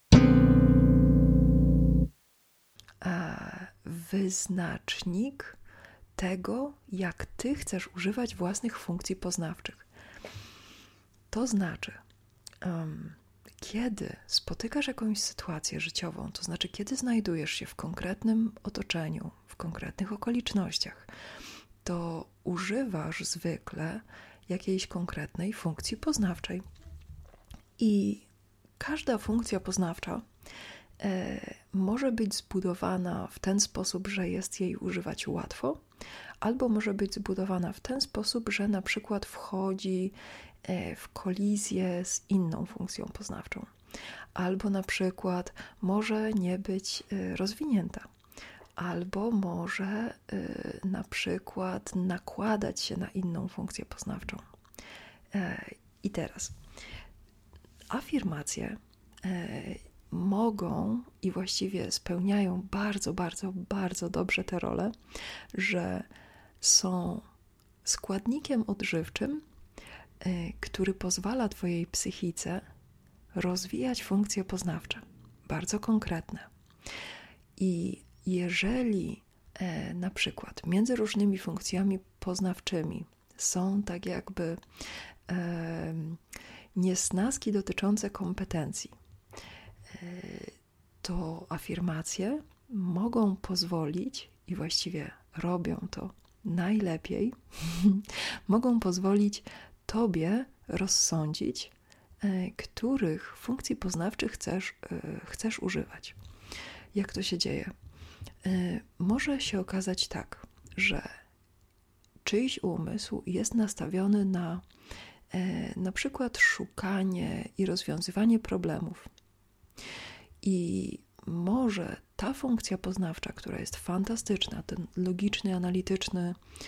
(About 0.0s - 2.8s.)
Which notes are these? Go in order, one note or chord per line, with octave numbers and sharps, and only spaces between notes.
A#1 D3 B3 C4